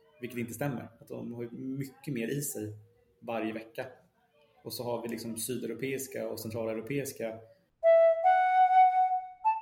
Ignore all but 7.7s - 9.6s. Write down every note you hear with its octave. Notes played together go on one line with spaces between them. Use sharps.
E5
F#5
A5